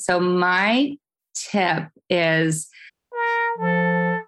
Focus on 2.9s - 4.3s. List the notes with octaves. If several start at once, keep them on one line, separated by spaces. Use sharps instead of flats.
A#4
F3 A4